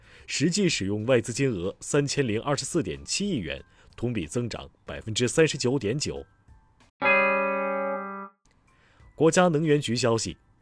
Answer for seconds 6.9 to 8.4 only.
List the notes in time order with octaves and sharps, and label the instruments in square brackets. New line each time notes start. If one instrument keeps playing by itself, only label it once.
[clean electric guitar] G3 G#4 [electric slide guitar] C#4